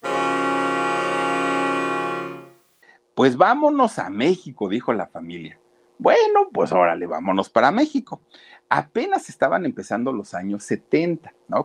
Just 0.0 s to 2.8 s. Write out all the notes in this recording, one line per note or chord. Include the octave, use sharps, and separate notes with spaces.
C#3 F3 A#3 C#4 D#4 F#4